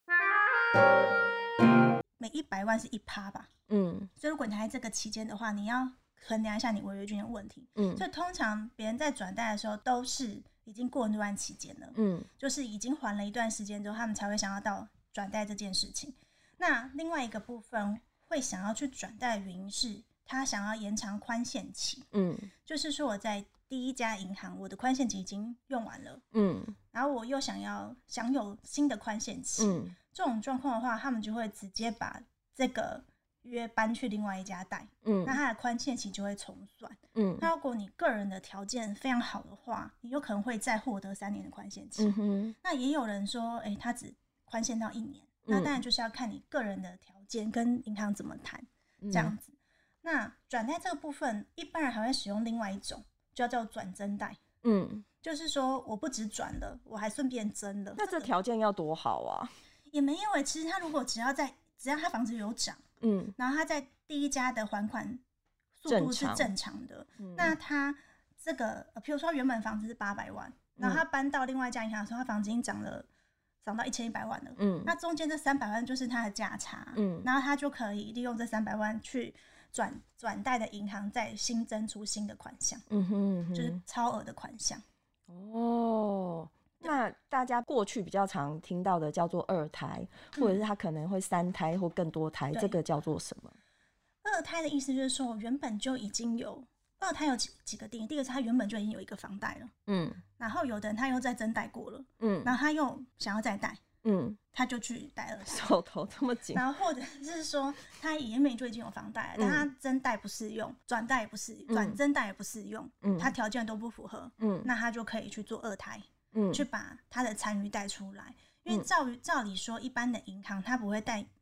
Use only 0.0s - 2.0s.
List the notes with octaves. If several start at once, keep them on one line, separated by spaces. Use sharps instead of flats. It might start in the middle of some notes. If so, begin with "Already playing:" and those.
F4
G4
G#4
C5
A#4
G3 C4 G4 C#5
C3 D#3 A#3 F4 C5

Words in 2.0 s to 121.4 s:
每一百万是一趴吧，嗯，所以如果你还在这个期间的话，你要。衡量一下你违约金的问题，嗯，所以通常别人在转贷的时候都是已经过那段期间了，嗯，就是已经还了一段时间之后，他们才会想要到转贷这件事情。那另外一个部分会想要去转贷的原因是，他想要延长宽限期，嗯，就是说我在第一家银行我的宽限期已经用完了，嗯，然后我又想要享有新的宽限期，嗯，这种状况的话，他们就会直接把这个约搬去另外一家贷，嗯，那它的宽限期就会重算，嗯，那如果你个人的条件非常好的话，你有可能会再获得三年的宽限期。嗯，那也有人说，哎、欸，他只宽限到一年，嗯、那当然就是要看你个人的条件跟银行怎么谈，这样子。嗯、那转贷这个部分，一般人还会使用另外一种，就叫做转增贷，嗯，就是说我不只转了，我还顺便增了。那这条件要多好啊？也没有诶、欸，其实他如果只要在只要他房子有涨，嗯，然后他在第一家的还款速度是正常的，常。那他这个，呃，比如说原本房子是八百万，然后他搬到另外一家银行的时候，他房子已经涨了，涨到一千一百万了，嗯，那中间这三百万就是他的价差，嗯，然后他就可以利用这三百万去转转贷的银行再新增出新的款项，嗯哼，嗯哼，就是超额的款项，哦。那大家过去比较常听到的叫做二胎，嗯、或者是他可能会三胎或更多胎，对。这个叫做什么？二胎的意思就是说，原本就已经有二胎有几几个定义，第一个是他原本就已经有一个房贷了，嗯，然后有的人他又再增贷过了，嗯，然后他又想要再贷，嗯，他就去贷二胎， 手头这么紧，然后或者是说他原本就已经有房贷，嗯、但他增贷不适用，转贷也不适，转增贷也不适用，嗯，他条件都不符合，嗯，那他就可以去做二胎。嗯，去把他的残余贷出来，因为照照理说，一般的银行它不会贷